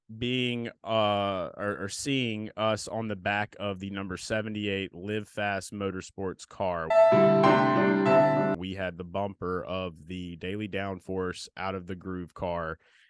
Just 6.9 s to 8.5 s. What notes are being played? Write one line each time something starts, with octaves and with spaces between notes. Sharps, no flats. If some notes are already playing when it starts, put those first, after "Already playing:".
Already playing: E5 A5
D3 G3 E4
C3 A3 D4 G5 C6
A2 G3 D4
D3 C4 E4 E5 A5
G3 D4